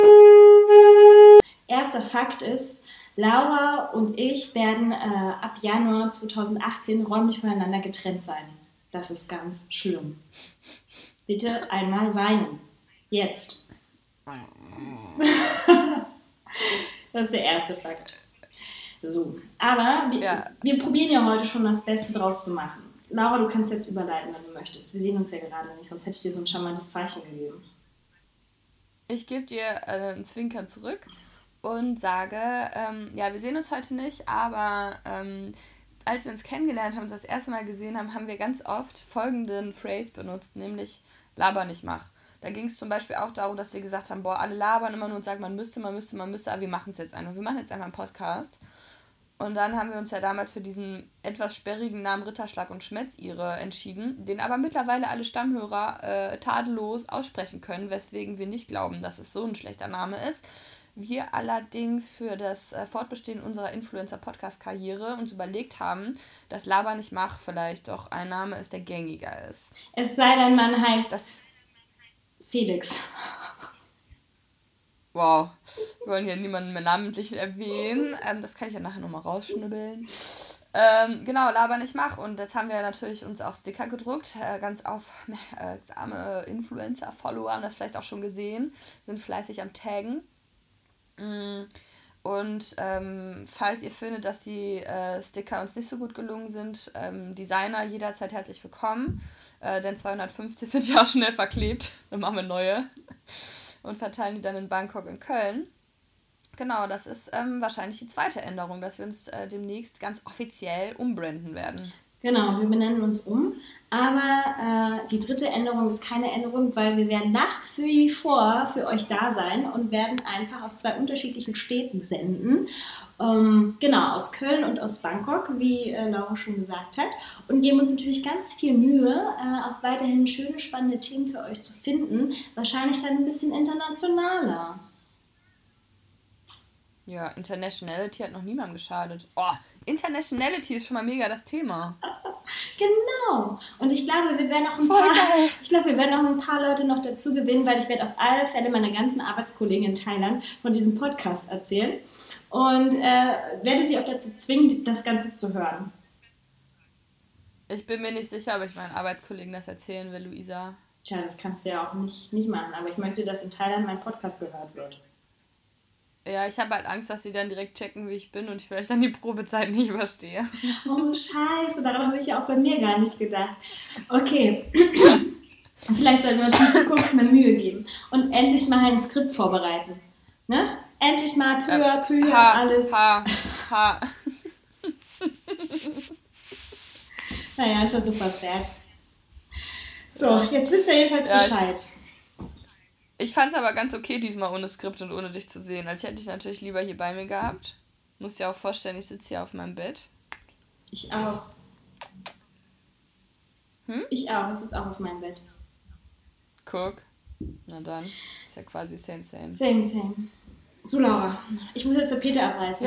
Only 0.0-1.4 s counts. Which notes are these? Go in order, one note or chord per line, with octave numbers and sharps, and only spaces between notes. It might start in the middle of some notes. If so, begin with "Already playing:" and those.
Already playing: G#4
G#4
G#4
G#4
G#4